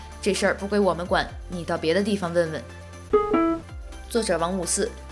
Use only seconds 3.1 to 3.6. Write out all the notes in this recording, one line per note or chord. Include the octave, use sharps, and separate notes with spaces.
G#4
E4